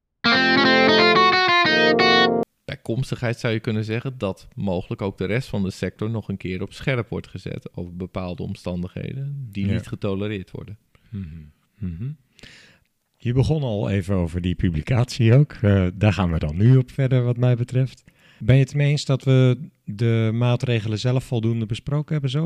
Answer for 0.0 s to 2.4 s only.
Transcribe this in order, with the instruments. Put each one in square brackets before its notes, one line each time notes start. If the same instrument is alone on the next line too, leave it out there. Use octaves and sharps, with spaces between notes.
[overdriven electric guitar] A#3
[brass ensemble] F2 C3 F3 A3 [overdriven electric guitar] C4
[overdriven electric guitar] C#4
C4
D#4
F4
F#4
F#4
F4
[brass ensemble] F2 C3 D#3 A#3 [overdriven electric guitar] D#4
[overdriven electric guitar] F#4